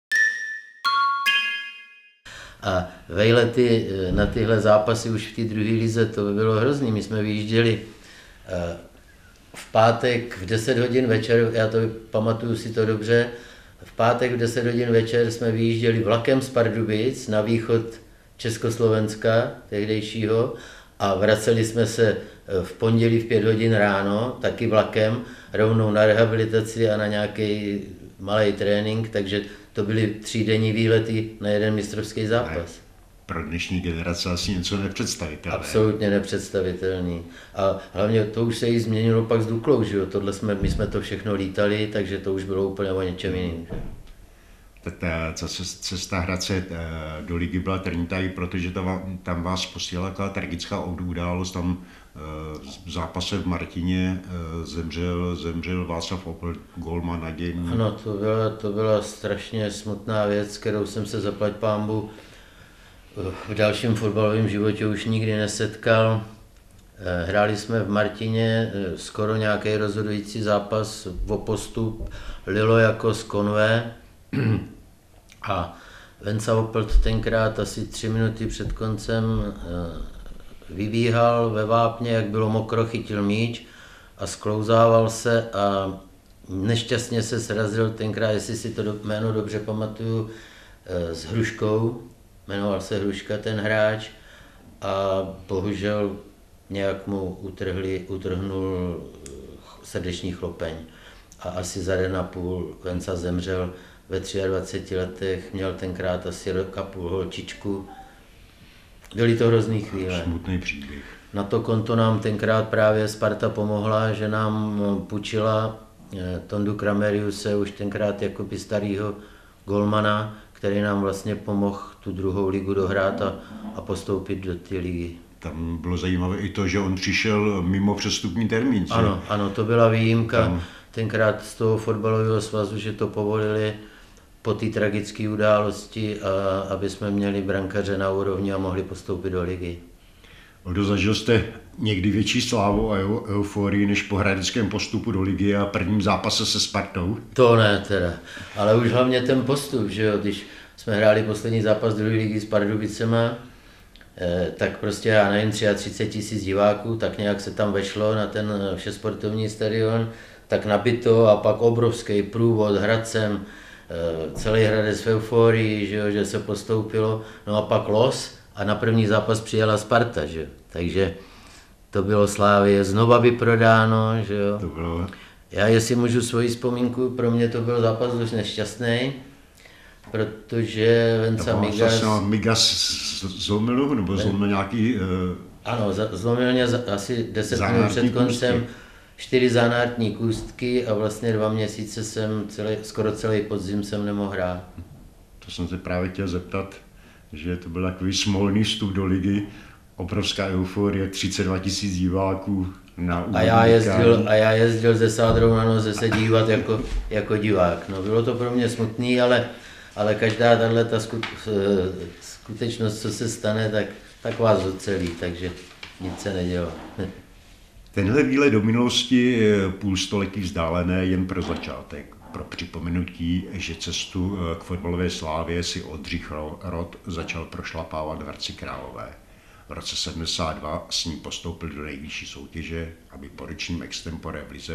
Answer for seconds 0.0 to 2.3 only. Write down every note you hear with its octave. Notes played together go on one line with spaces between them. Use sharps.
A6 A#6
C#6 F6
G#6 C7 D#7 F7 G7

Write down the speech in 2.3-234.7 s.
A vejlety eh, na tyhle zápasy už v té druhé lize, to by bylo hrozný. My jsme vyjížděli eh, v pátek v 10 hodin večer, já to pamatuju si to dobře, v pátek v 10 hodin večer jsme vyjížděli vlakem z Pardubic na východ Československa tehdejšího a vraceli jsme se eh, v pondělí v 5 hodin ráno, taky vlakem, rovnou na rehabilitaci a na nějaký malý trénink, takže to byly třídenní výlety na jeden mistrovský zápas. Pro dnešní generace asi něco nepředstavitelné. Absolutně nepředstavitelný. A hlavně to už se jí změnilo pak s Duklou, že jo? Tohle jsme, my jsme to všechno lítali, takže to už bylo úplně o něčem jiným. Tak ta cesta Hradce eh, do ligy byla trnitá i protože tam, tam vás posílala taková tragická událost. Tam v zápase v Martině eh, zemřel, zemřel Václav Opel, golman nadějný. Ano, to byla, to byla strašně smutná věc, kterou jsem se zaplať pámbu v dalším fotbalovém životě už nikdy nesetkal. Hráli jsme v Martině skoro nějaký rozhodující zápas o postup Lilo jako z Konve a Venca Opelt tenkrát asi tři minuty před koncem eh, vybíhal ve vápně, jak bylo mokro, chytil míč a sklouzával se a nešťastně se srazil tenkrát, jestli si to jméno dobře pamatuju, eh, s Hruškou, jmenoval se Hruška ten hráč. A bohužel nějak mu utrhli, utrhnul srdeční chlopeň. A asi za den a půl Venca zemřel. Ve 23 letech, měl tenkrát asi rok a půl holčičku. Byly to hrozný chvíle. Smutný příběh. Na to konto nám tenkrát právě Sparta pomohla, že nám půjčila eh, Tondu Krameriuse už tenkrát jako by starýho golmana, který nám vlastně pomohl tu druhou ligu dohrát a, a postoupit do té ligy. Tam bylo zajímavé i to, že on přišel mimo přestupní termín. Ano, ano, to byla výjimka. Tam... Tenkrát z toho fotbalového svazu, že to povolili po té tragické události, a aby jsme měli brankaře na úrovni a mohli postoupit do ligy. Odo, zažil jste někdy větší slávu a euforii než po hradeckém postupu do ligy a prvním zápase se Spartou? To ne teda, ale už hlavně ten postup, že jo, když jsme hráli poslední zápas druhé ligy s Pardubicema, eh, tak prostě já nevím, 33 tisíc diváků, tak nějak se tam vešlo na ten všesportovní stadion, tak nabito a pak obrovský průvod Hradcem, eh, celý Hradec v euforii, že, jo, že se postoupilo, no a pak los a na první zápas přijela Sparta, že takže to bylo Slávě. Znova vyprodáno, že jo. To bylo... Já jestli můžu svoji vzpomínku, pro mě to byl zápas dost nešťastný, protože Venca Migas... Migas zlomil nebo zlomil nějaký... Uh... Ano, zlomil mě asi 10 minut před koncem čtyři zanártní kůstky a vlastně dva měsíce jsem, celý, skoro celý podzim jsem nemohl hrát. To jsem se právě chtěl zeptat, že to byl takový smolný vstup do ligy, obrovská euforie, 32 tisíc diváků na a já, jezdil, a já jezdil ze sádrou na noze se dívat jako, jako divák. No, bylo to pro mě smutný, ale, ale každá tahle ta skutečnost, co se stane, tak, tak vás ocelí, takže nic se nedělá. Tenhle výlet do minulosti je půl století vzdálené jen pro začátek. Pro připomenutí, že cestu eh, k fotbalové slávě si Oldřich Rod začal prošlapávat v Hradci Králové. V roce 72 s ním postoupil do nejvyšší soutěže, aby po ročním extempore v Lize